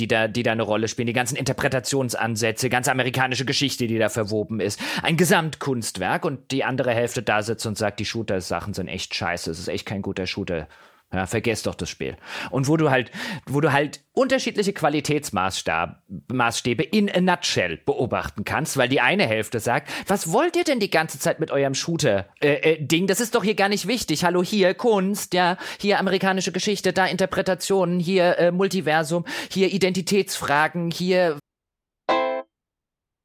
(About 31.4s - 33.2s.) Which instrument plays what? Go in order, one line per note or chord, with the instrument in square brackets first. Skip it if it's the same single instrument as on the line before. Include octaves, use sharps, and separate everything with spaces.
[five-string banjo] C4 E4 A4 C5